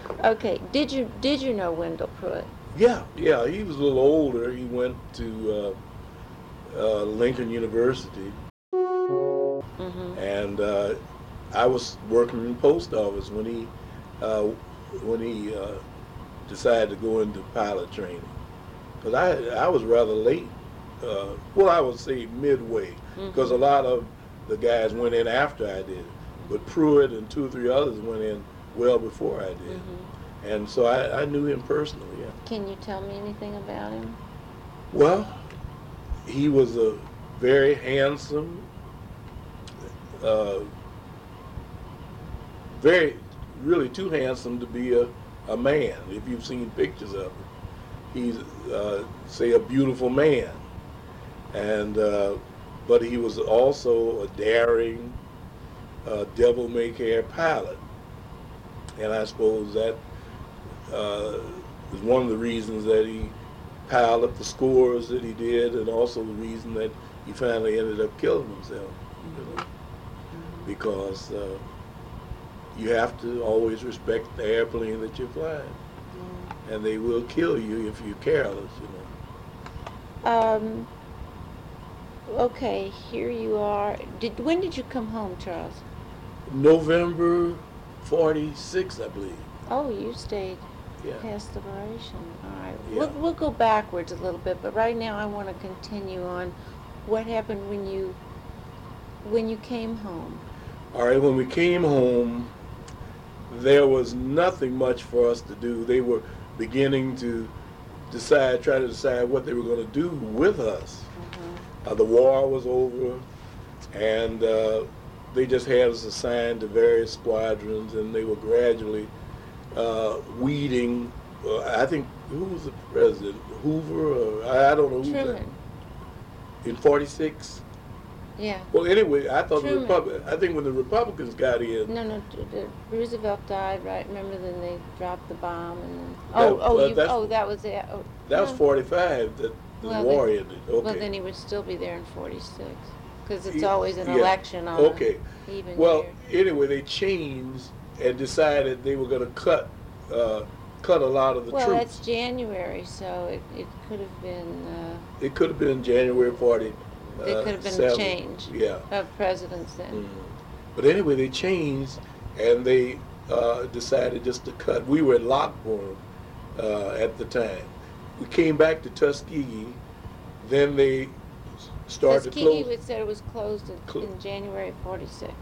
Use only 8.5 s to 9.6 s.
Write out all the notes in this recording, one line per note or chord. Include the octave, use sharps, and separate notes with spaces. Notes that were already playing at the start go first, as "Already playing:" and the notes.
F#4
C#3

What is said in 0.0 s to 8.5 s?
Okay, did you did you know Wendell Pruitt? Yeah, yeah. He was a little older. He went to uh, uh, Lincoln University,